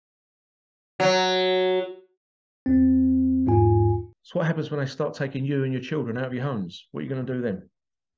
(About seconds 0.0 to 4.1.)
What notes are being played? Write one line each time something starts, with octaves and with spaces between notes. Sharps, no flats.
F#3
E2 C4
E2 G#2 F4 G#5